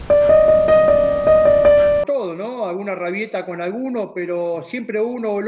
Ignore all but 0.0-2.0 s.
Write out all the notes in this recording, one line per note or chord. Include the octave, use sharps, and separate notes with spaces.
D5
D#5
D#5
D#5
D5
D#5
D5
D5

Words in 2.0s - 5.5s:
todo, ¿no? Alguna rabieta con alguno, pero siempre uno o el